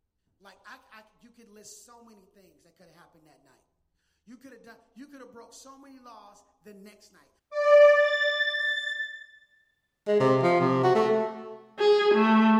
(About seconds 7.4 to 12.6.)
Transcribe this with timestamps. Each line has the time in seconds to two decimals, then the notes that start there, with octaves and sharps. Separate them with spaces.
7.50 D5
7.97 A6
10.07 G#3
10.20 C3
10.43 F3
10.60 C3
10.83 F#4
10.95 A3
11.79 G#4
12.15 A3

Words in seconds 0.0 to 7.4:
Like I, I you could list so many things that could have happened that night. You could have done, you could have broke so many laws the next night.